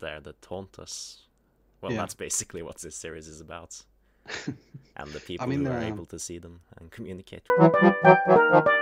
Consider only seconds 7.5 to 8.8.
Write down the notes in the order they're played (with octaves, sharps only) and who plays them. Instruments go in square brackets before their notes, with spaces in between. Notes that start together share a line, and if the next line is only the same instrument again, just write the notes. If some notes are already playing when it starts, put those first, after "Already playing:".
Already playing: [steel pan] B4
[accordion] E3 F#3
[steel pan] D5
[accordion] F3 G3
[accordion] E3 F#3 [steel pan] G5
[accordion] E3 F#3
[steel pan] A#4
[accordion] D#3 F3
[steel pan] D5